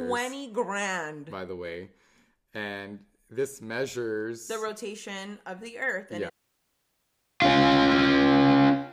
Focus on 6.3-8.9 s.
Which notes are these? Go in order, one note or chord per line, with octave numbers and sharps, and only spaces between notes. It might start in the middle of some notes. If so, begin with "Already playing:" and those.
C#4 F4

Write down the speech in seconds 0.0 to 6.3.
20 grand by the way, and this measures the rotation of the earth and Yeah.